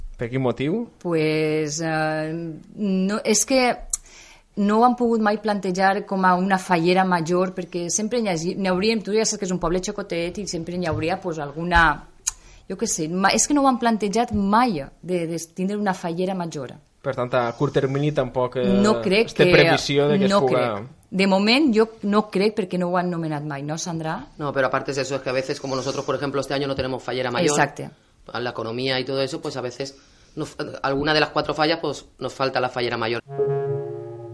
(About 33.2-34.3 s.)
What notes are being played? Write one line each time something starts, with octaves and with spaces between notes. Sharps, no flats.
C#3
G#4
C#3
A#2
A#2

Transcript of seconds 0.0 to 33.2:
Per quin motiu? Pues, eh, no, és que no ho han pogut mai plantejar com a una fallera major perquè sempre n'hi hauria, tu ja saps que és un poble xocotet i sempre n'hi hauria pues, alguna jo què sé, és que no ho han plantejat mai de, de tindre una fallera major per tant a curt termini tampoc eh, no crec que, previsió de que no es puga... crec. De moment yo no creo porque no lo han nomenado mai, ¿no, Sandra? No, pero aparte de eso, es que a veces, como nosotros, por ejemplo, este año no tenemos fallera mayor, Exacto. la economía y todo eso, pues a veces nos, alguna de las cuatro fallas, pues nos falta la fallera mayor.